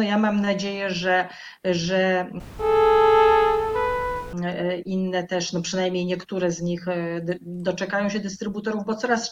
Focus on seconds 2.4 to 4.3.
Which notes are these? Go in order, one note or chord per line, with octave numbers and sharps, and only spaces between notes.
G#4 A4
B4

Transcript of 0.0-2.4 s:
ja mam nadzieję, że, że